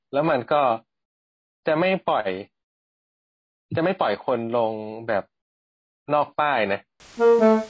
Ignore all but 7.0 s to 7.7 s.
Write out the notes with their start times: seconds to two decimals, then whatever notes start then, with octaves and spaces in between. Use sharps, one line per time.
7.20 A#3
7.40 A3